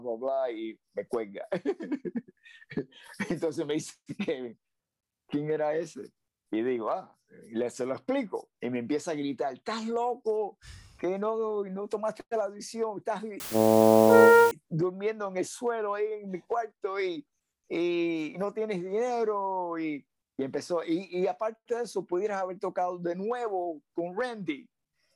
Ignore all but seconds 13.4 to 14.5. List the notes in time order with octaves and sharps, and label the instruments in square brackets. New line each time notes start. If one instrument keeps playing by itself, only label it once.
[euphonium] A2
[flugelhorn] A#4